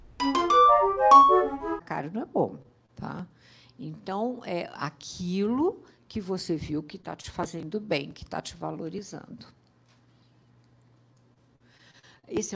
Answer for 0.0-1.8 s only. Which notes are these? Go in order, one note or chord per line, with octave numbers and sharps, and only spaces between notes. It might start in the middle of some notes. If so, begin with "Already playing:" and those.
C#4 B5
F4 A4 C6
B4 D6
D5 F5 A#5
G4
C5 D#5 G#5
C#4 C#6
F#4 A4 D5
C#4
E4 G#4